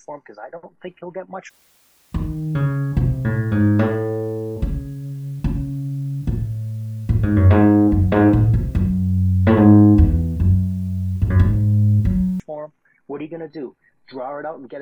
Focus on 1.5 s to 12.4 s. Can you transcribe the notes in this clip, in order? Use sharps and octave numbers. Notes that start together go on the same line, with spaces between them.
D#3
C#3
C3
A2
G#2
A2
C#3
C#3
A2
A2
G#2
F#2
G#2
F#2
G#2
A2
C3
F#2
A2
G#2
E2
F#2
G#2
F#2
G#2
F#3